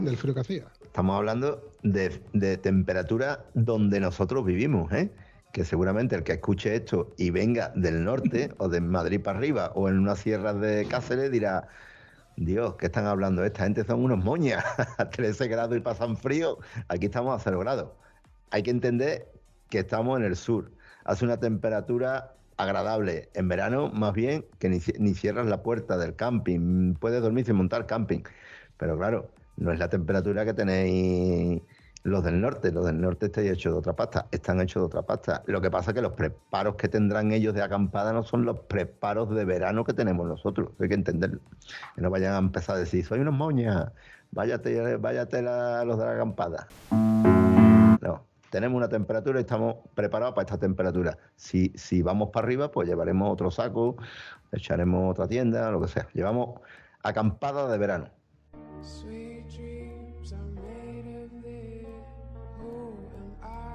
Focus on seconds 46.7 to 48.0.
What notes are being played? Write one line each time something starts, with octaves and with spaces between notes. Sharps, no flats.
A2
F#2
A2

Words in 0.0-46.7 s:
del frío que hacía. Estamos hablando de temperatura donde nosotros vivimos, ¿eh? Que seguramente el que escuche esto y venga del norte o de Madrid para arriba o en unas sierras de Cáceres dirá, Dios, ¿qué están hablando? Esta gente son unos moñas, a 13 grados y pasan frío, aquí estamos a 0 grados. Hay que entender que estamos en el sur, hace una temperatura agradable. En verano, más bien, que ni, ni cierras la puerta del camping, puedes dormir sin montar camping. Pero claro, no es la temperatura que tenéis los del norte. Los del norte estáis hechos de otra pasta, están hechos de otra pasta. Lo que pasa es que los preparos que tendrán ellos de acampada no son los preparos de verano que tenemos nosotros. Hay que entenderlo. Que no vayan a empezar a decir, soy unos moñas, váyate, váyate la- los de la acampada.